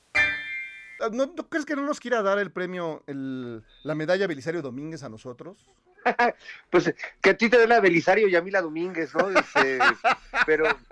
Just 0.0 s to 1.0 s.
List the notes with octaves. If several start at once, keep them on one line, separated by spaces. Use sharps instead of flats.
G6 A6 B6 C7 D7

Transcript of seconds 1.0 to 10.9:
ah, ¿No, no crees que no nos quiera dar el premio, el, la medalla Belisario Domínguez a nosotros? Pues que a ti te dé la Belisario y a mí la Domínguez, ¿no? Este, pero